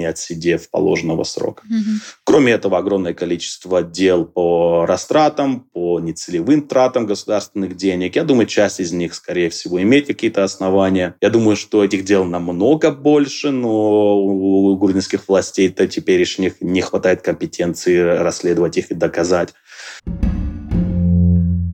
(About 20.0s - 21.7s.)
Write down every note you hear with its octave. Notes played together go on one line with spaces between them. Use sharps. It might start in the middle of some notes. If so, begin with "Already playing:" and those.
F#3
D4
F2 F3